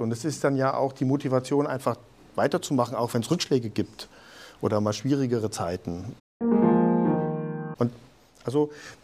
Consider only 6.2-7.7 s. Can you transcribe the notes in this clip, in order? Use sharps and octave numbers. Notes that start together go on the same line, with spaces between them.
A#3
G#3
F3
D#3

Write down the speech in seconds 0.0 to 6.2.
Und es ist dann ja auch die Motivation, einfach weiterzumachen, auch wenn es Rückschläge gibt oder mal schwierigere Zeiten.